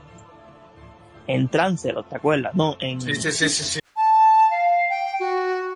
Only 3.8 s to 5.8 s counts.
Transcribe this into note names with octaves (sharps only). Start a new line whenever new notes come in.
A5
F5
G5
F#4